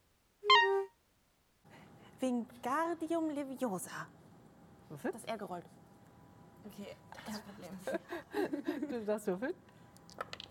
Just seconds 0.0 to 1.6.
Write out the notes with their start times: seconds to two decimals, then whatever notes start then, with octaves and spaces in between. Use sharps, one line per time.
0.44 G#4
0.50 C6
0.55 A#5
0.61 G4